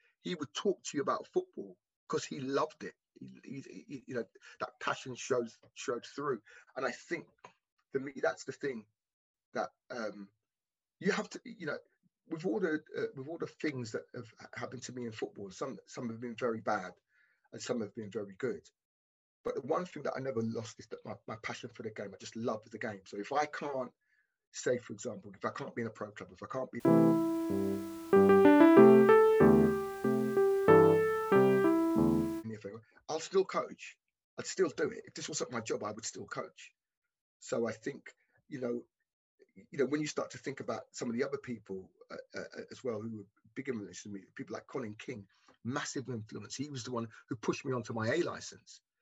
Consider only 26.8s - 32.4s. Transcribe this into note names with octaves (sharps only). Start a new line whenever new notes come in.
C3 E3 A3 E4
G2 G3
G2 G3 G4
G4
D4
E4
C3 A3 G4
A4
E2 D3 A3 G4
C3 A3 G4
G4
G2 E3 G3 A4
C3 G3 G4
E4
E2 D3 A3